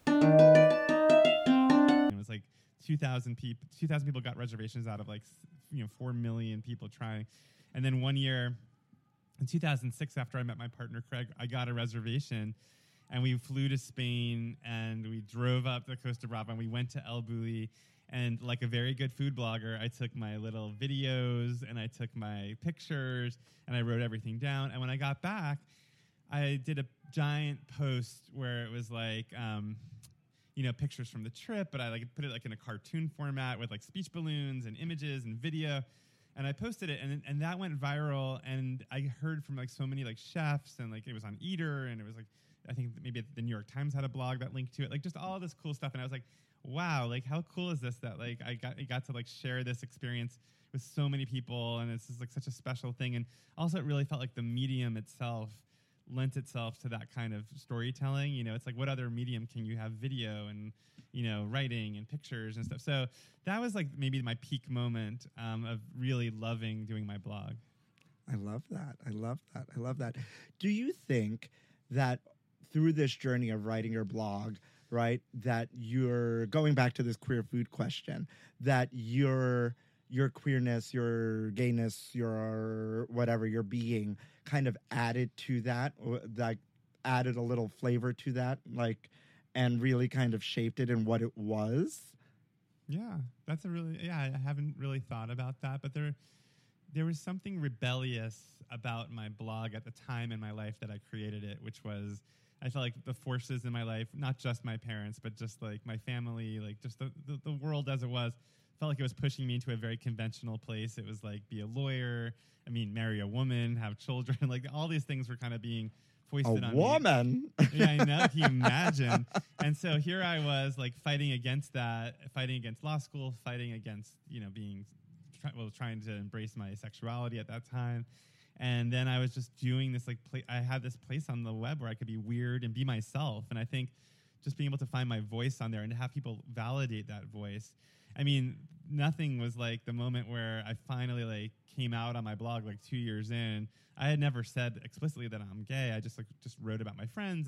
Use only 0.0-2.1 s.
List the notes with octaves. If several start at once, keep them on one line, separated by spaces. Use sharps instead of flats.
D4
D#3
B4
D5
A5
D#4
E5
F5
C4
D4
F#5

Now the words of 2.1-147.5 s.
It was like 2,000 people. 2,000 people got reservations out of like you know four million people trying. And then one year in 2006 after i met my partner craig i got a reservation and we flew to spain and we drove up the costa brava and we went to el bulli. And like a very good food blogger i took my little videos and i took my pictures and i wrote everything down. And when i got back i did a giant post where it was like um, you know pictures from the trip but i like put it like in a cartoon format with like speech balloons and images and video. And I posted it, and and that went viral. And I heard from like so many like chefs, and like it was on Eater, and it was like I think maybe the New York Times had a blog that linked to it, like just all this cool stuff. And I was like, wow, like how cool is this that like I got I got to like share this experience with so many people, and it's just like such a special thing. And also, it really felt like the medium itself lent itself to that kind of storytelling. You know, it's like what other medium can you have video and you know writing and pictures and stuff. So that was like maybe my peak moment um, of really loving doing my blog. I love that. I love that. I love that. Do you think that through this journey of writing your blog, right, that you're going back to this queer food question, that your your queerness, your gayness, your whatever, your being kind of added to that, like added a little flavor to that, like, and really kind of shaped it in what it was? Yeah, that's a really yeah. I haven't really thought about that, but there there was something rebellious about my blog at the time in my life that I created it, which was I felt like the forces in my life, not just my parents, but just like my family, like just the, the, the world as it was, felt like it was pushing me into a very conventional place. It was like be a lawyer, I mean, marry a woman, have children, like all these things were kind of being foisted A on me woman. yeah, I know. Can you imagine? and so here I was, like fighting against that, fighting against law school, fighting against you know being, well, trying to embrace my sexuality at that time. And then I was just doing this like pla- I had this place on the web where I could be weird and be myself. And I think just being able to find my voice on there and to have people validate that voice. I mean, nothing was like the moment where I finally like came out on my blog like two years in. I had never said explicitly that I'm gay. I just like just wrote about my friends.